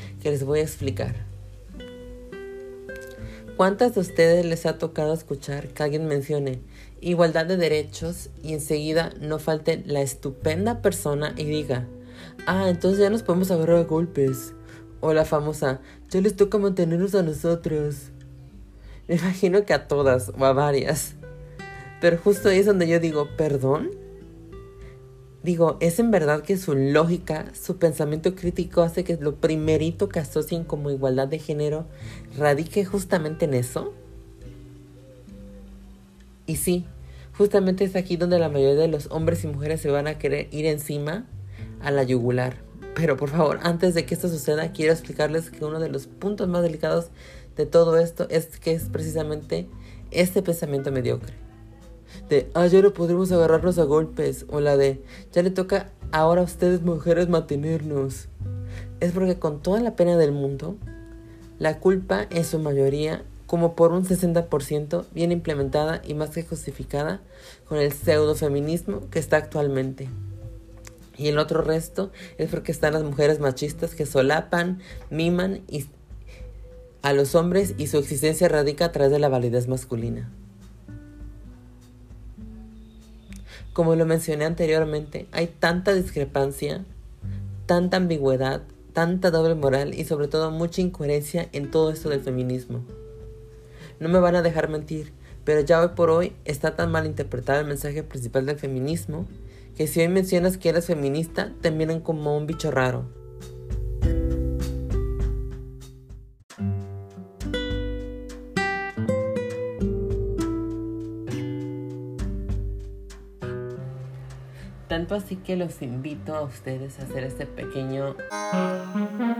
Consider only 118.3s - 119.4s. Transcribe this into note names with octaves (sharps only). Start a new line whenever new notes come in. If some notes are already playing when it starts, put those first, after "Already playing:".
Already playing: G#3 D#4 G#4
F#3
G#3
B3
A#3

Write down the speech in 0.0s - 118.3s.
que les voy a explicar. ¿Cuántas de ustedes les ha tocado escuchar que alguien mencione igualdad de derechos y enseguida no falte la estupenda persona y diga, ah, entonces ya nos podemos agarrar a golpes? O la famosa, ya les toca mantenernos a nosotros. Me imagino que a todas o a varias. Pero justo ahí es donde yo digo, ¿perdón? Digo, ¿es en verdad que su lógica, su pensamiento crítico hace que lo primerito que asocien como igualdad de género radique justamente en eso? Y sí, justamente es aquí donde la mayoría de los hombres y mujeres se van a querer ir encima a la yugular. Pero por favor, antes de que esto suceda, quiero explicarles que uno de los puntos más delicados de todo esto es que es precisamente este pensamiento mediocre. De, ah, ya no podremos agarrarnos a golpes. O la de, ya le toca ahora a ustedes mujeres mantenernos. Es porque con toda la pena del mundo, la culpa en su mayoría, como por un 60%, viene implementada y más que justificada con el pseudo-feminismo que está actualmente. Y el otro resto es porque están las mujeres machistas que solapan, miman y a los hombres y su existencia radica a través de la validez masculina. Como lo mencioné anteriormente, hay tanta discrepancia, tanta ambigüedad, tanta doble moral y sobre todo mucha incoherencia en todo esto del feminismo. No me van a dejar mentir, pero ya hoy por hoy está tan mal interpretado el mensaje principal del feminismo que si hoy mencionas que eres feminista te miran como un bicho raro. Tanto así que los invito a ustedes a hacer este pequeño